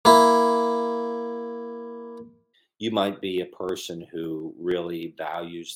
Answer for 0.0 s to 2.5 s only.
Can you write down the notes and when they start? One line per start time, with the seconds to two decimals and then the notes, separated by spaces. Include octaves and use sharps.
0.05 A#3 E4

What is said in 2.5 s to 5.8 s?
you might be a person who really values